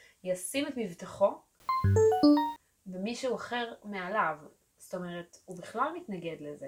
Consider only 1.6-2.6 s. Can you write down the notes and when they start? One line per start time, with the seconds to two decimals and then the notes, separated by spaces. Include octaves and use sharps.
1.69 C6
1.84 G2
1.96 A4
2.12 F#5
2.23 D4
2.37 A#5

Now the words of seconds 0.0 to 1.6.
ישים את מבטחו